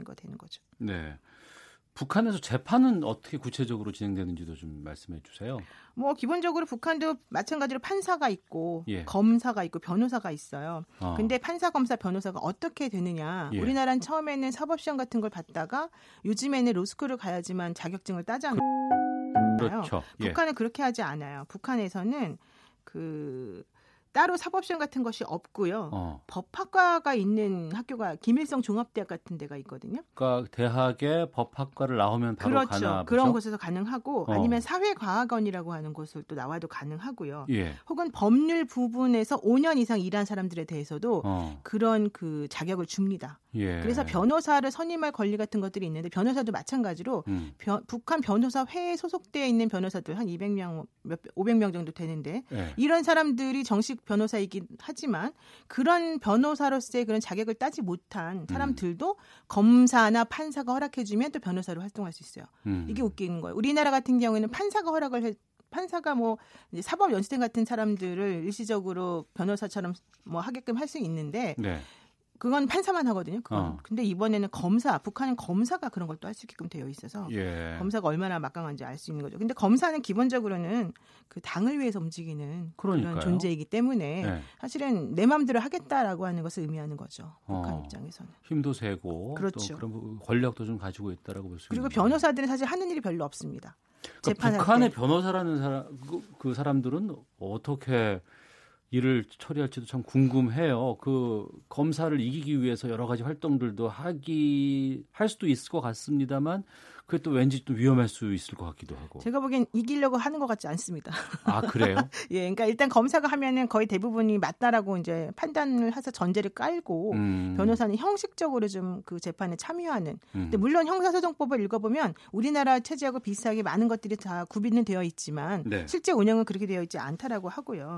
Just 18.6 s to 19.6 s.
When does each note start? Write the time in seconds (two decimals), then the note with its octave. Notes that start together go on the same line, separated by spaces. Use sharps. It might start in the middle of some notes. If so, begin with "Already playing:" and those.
Already playing: C4 G#5
18.90 D#4 F#5
19.35 A2 F#5